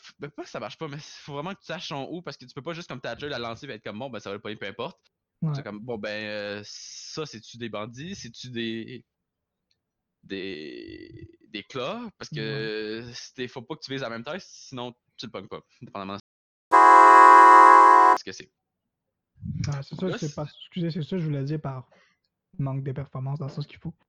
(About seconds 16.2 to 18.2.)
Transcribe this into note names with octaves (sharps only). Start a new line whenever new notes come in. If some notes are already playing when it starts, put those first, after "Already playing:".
E4 F#4 G#4 C5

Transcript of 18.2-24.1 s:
ce que c'est. Ah, c'est ça, c'est pas. Excusez, c'est ça, je voulais dire par manque de performance dans le sens qu'il faut.